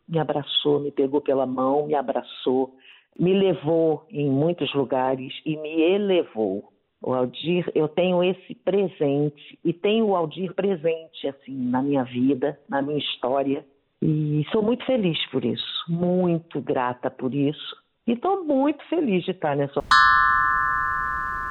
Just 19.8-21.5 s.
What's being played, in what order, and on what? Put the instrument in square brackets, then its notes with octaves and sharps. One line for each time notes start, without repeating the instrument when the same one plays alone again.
[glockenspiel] C6 D6 E6 F#6 G#6 A6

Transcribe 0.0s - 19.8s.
me abraçou, me pegou pela mão, me abraçou, me levou em muitos lugares e me elevou. O Aldir, eu tenho esse presente e tenho o Aldir presente assim na minha vida, na minha história e sou muito feliz por isso, muito grata por isso e estou muito feliz de estar nessa